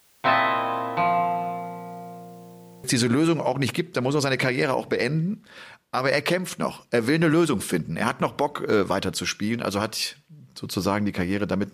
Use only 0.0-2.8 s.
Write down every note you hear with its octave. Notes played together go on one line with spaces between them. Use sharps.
A#2 C4 E4 D#5 E5 A5
F3